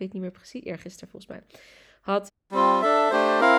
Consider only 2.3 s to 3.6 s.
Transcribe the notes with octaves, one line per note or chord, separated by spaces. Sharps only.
G3 C4 F4
D4 A4 E5
A3 D4 G4 C5
C4 E4 A#4 F5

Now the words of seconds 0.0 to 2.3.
weet niet meer precies, eergisteren volgens mij, had